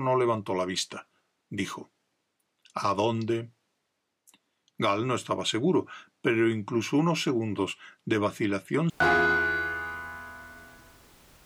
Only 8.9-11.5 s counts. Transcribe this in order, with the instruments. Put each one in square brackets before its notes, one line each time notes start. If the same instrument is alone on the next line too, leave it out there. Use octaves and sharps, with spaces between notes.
[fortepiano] E2 F4 G#4 [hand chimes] F#6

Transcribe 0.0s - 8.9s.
no levantó la vista. Dijo ¿A dónde? Gal no estaba seguro, pero incluso unos segundos de vacilación